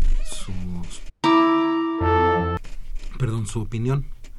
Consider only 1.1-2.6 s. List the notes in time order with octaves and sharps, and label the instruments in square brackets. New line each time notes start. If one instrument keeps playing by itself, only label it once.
[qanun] E4 [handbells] A#5 D6
[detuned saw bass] F2 [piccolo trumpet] A4